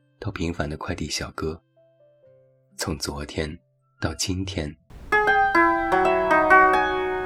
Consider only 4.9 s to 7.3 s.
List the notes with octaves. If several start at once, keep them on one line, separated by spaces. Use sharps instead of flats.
G#4
G5
E4
F#3
E5
D#4
F#4
G#5